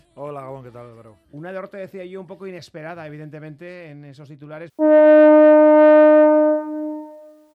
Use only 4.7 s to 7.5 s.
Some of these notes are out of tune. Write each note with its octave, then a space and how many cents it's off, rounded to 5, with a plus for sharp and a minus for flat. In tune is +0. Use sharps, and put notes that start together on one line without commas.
D#4 -35